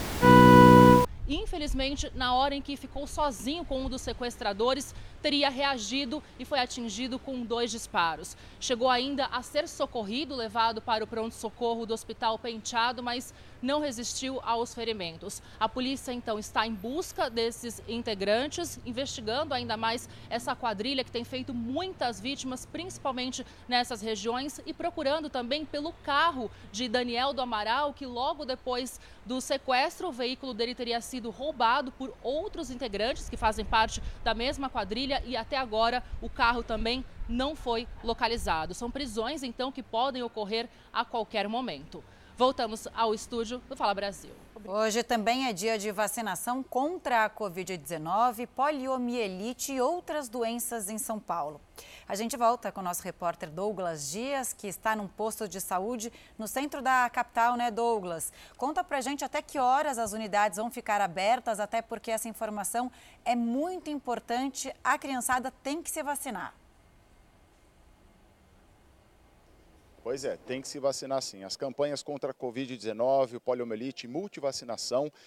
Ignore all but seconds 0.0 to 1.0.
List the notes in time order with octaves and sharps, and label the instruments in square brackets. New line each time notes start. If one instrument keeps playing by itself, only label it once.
[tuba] B1 [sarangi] B4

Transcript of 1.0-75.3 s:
Infelizmente, na hora em que ficou sozinho com um dos sequestradores, teria reagido e foi atingido com dois disparos. Chegou ainda a ser socorrido, levado para o pronto-socorro do Hospital Penteado, mas não resistiu aos ferimentos. A polícia então está em busca desses integrantes, investigando ainda mais essa quadrilha que tem feito muitas vítimas, principalmente nessas regiões, e procurando também pelo carro de Daniel do Amaral, que logo depois do sequestro, o veículo dele teria sido roubado por outros integrantes que fazem parte da mesma quadrilha e até agora o carro também não foi localizado. São prisões, então, que podem ocorrer a qualquer momento. Voltamos ao estúdio do Fala Brasil. Hoje também é dia de vacinação contra a Covid-19, poliomielite e outras doenças em São Paulo. A gente volta com o nosso repórter Douglas Dias, que está num posto de saúde no centro da capital, né, Douglas? Conta pra gente até que horas as unidades vão ficar abertas, até porque essa informação é muito importante. A criançada tem que se vacinar. Pois é, tem que se vacinar sim. As campanhas contra a Covid-19, poliomielite e multivacinação